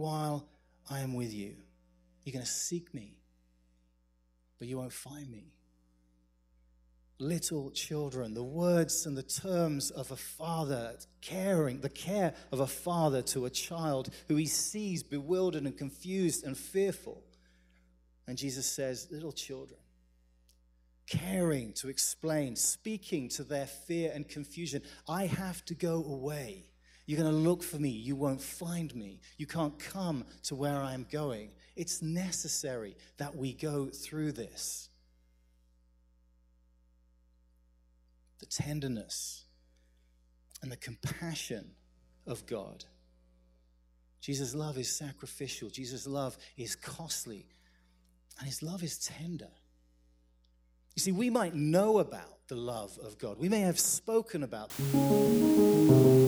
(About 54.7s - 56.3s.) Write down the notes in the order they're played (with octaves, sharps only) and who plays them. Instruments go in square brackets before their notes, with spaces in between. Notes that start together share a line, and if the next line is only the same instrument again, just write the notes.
[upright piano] C#3
C#4
G#3
D#2
D#4
G#3
D#3
C3
C3